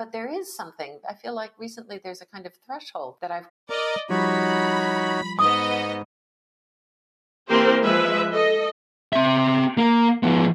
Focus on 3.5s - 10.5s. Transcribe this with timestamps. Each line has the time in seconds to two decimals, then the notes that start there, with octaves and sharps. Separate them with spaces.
3.70 A#4 D5 D#5 A#5
4.10 F3 G3 D#4 F#4 C#5 B5
5.39 G#2 B3 D#5 D#6
7.48 E3 A#3 C4 G4 A#4 C5
7.83 F3 G#3 B4 E5
8.31 A4 D#5
9.13 C4 E5
9.77 A#3
10.23 F3 B3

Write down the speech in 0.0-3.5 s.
But there is something, I feel like recently there's a kind of threshold that I've